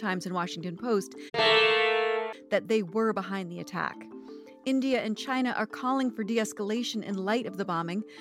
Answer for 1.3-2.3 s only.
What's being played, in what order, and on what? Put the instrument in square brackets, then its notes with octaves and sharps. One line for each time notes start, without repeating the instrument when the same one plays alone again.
[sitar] A3 A#3